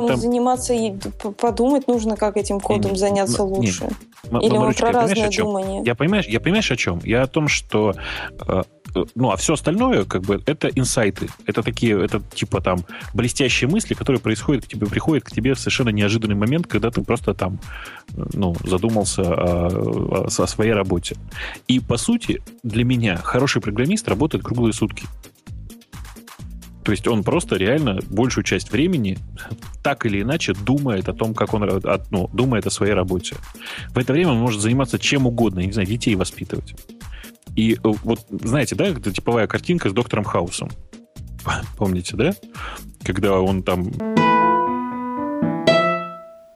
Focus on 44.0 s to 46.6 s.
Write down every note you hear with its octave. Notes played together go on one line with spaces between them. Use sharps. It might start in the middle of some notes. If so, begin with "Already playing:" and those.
Already playing: A3
E3 B4
F4
B3
B3
D4
E3
F3 E5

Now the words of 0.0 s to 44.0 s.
этом- заниматься, и подумать нужно, как этим кодом Не, заняться м- не, лучше. М- Или мы Марусечка, про разное думание. Я понимаешь, я понимаешь о чем? Я о том, что э, э, ну, а все остальное, как бы, это инсайты. Это такие, это типа там блестящие мысли, которые происходят к тебе, приходят к тебе в совершенно неожиданный момент, когда ты просто там, э, ну, задумался о, о- о своей работе. И, по сути, для меня хороший программист работает круглые сутки. То есть он просто реально большую часть времени так или иначе думает о том, как он ну, думает о своей работе. В это время он может заниматься чем угодно, я не знаю, детей воспитывать. И э, вот, знаете, да, это типовая картинка с доктором Хаусом. Помните, да? Когда он там